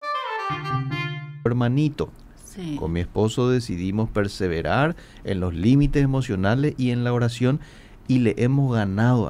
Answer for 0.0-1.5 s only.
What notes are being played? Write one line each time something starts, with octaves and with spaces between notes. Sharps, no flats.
D5
C5
A4
G4
D3 F4
G4
C3
D3 F4